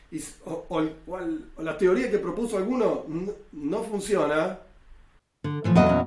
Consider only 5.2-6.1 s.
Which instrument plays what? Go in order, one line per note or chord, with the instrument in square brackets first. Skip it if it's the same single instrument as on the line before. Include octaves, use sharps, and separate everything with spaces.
[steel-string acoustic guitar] D3
A2 E3 F3
[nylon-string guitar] E2 F#3 D#5 [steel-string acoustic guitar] C#3 A#3 A4
[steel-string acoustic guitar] A#2 C#4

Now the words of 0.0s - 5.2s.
o, la teoría que propuso alguno no funciona,